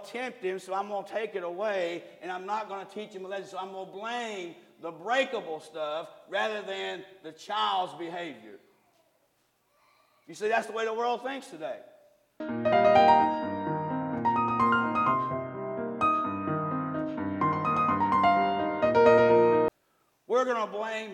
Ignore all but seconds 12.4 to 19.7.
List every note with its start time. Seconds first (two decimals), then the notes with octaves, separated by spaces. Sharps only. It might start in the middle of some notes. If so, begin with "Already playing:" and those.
Already playing: A#3 D#4
12.48 A#2
12.65 D#5
12.72 G3 F5
12.85 D#5
12.95 A#3 G5
13.08 A#5
13.19 D#4
13.42 G2
13.67 D#3
13.90 C4
14.13 A#2
14.25 A#5
14.36 A#2 D#6
14.48 D#6
14.60 A#3 C6
14.72 F6
14.84 D#4
14.95 D#6
15.06 C3 C6
15.31 C3
15.54 G3
15.77 A#3
16.01 D#4 D#6
16.24 G2
16.47 D#3
16.71 C4
16.94 D#4
17.17 G2
17.41 D#3 C6
17.53 C6
17.65 A#3 D#6
17.76 D#6
17.88 G2 C6
18.00 A#5
18.12 G2 C6
18.24 F5
18.36 G3
18.59 D#4
18.82 A#2 D#5
18.95 A#4
19.05 A#2 D#5
19.18 A#4
19.29 F3 A#4
19.52 D#4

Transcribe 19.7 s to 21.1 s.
We're going to blame